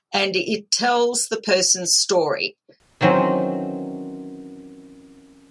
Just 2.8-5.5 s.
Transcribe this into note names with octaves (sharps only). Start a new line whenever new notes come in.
D#3 E3 F#3 C4 C#4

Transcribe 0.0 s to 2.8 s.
and it tells the person's story.